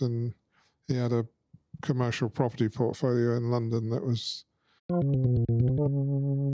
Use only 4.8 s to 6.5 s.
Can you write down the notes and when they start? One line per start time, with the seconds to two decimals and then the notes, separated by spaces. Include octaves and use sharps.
4.89 F3
5.02 C#3
5.14 C3
5.24 B2
5.36 A#2
5.49 A#2
5.60 B2
5.68 C3
5.78 D3
5.86 C#3